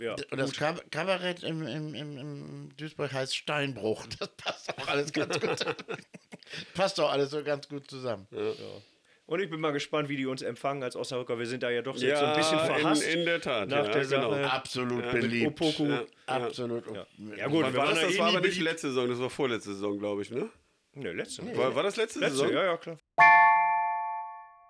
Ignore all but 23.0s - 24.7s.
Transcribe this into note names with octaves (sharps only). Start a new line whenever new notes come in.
F5 A5 C#6 A6 C7 D7